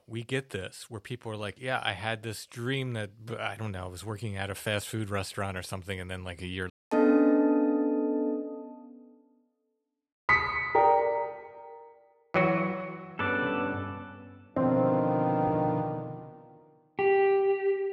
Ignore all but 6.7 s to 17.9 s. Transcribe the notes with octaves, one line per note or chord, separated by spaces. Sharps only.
B3 C#4 D4 A4 D#5 A5
D#6 B6 C#7
A#4 D5 G5
E3 F#3 F#4
G2 B3 C#4 A4 B4 D5
B2 D3 D#3 F3 C4
G4